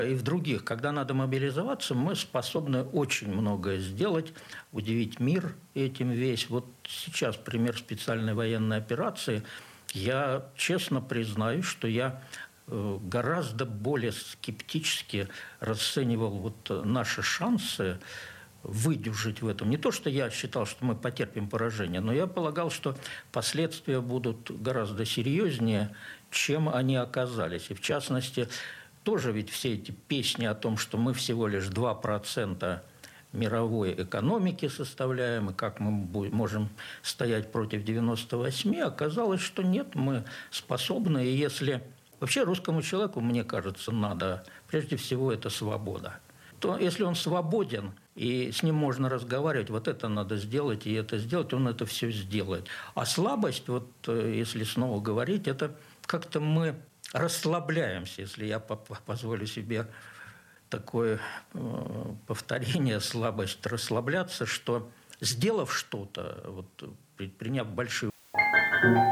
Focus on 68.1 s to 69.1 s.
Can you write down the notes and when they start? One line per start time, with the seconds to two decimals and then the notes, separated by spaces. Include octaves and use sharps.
68.34 G#5 C7
68.53 G6 A6 C7
68.71 F#6 G6 A6
68.82 A#2 F#3 G6
68.96 G5